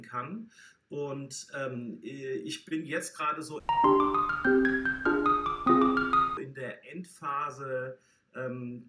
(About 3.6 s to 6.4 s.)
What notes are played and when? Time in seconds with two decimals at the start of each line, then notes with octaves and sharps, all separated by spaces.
3.69 A#5
3.84 D4 G4 C6
4.00 D6
4.15 D#6
4.29 F6
4.45 C4 G4 G6
4.65 G#6
4.85 G6
5.05 D4 F4 G#4 F6
5.26 D#6
5.46 D6
5.66 C4 F4 G#4 D#6
5.82 D6
5.97 F6
6.13 D#6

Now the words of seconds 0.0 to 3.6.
kann. Und ähm, ich bin jetzt gerade so